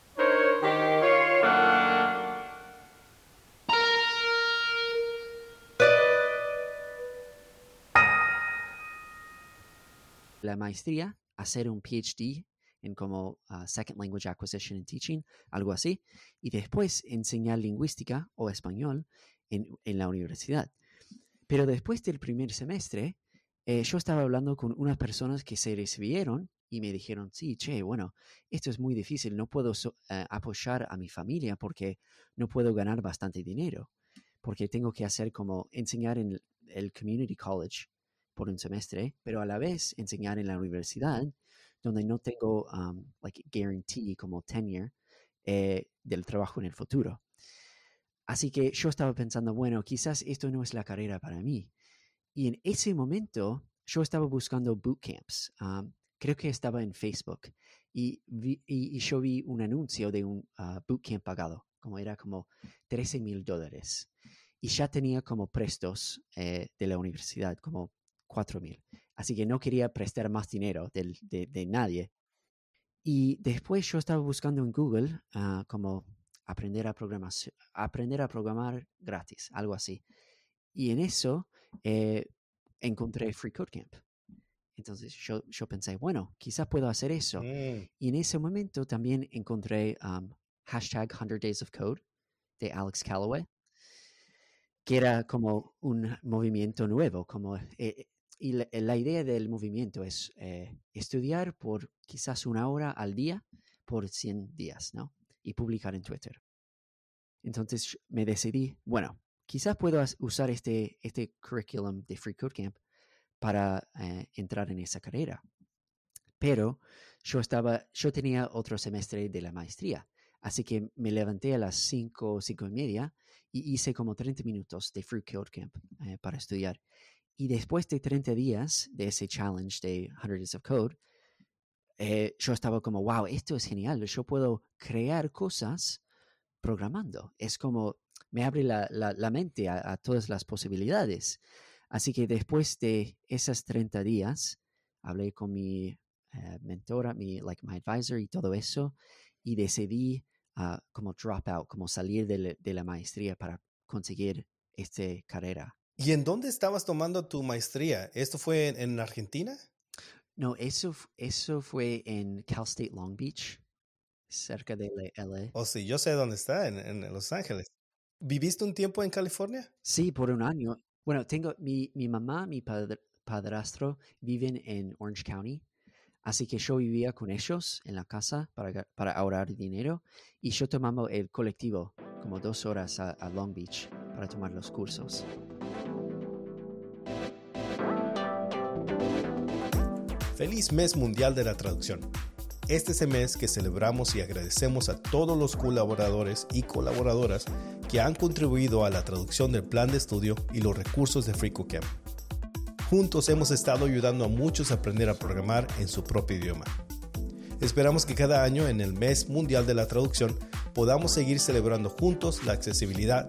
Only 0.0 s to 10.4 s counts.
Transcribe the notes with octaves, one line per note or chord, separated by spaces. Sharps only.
D4 D#4 A#4 C5 C#5
D#3 G4
F4 C#5
F#2 D#3 A3 A#3 D4 F#5
A#4 A#5
B4 D5 D#5
D#6 F6 A#6 D#7